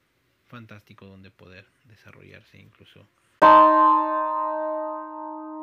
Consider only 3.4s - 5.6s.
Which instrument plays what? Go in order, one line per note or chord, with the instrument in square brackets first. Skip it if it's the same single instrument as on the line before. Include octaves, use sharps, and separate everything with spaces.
[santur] D#4 A5 C6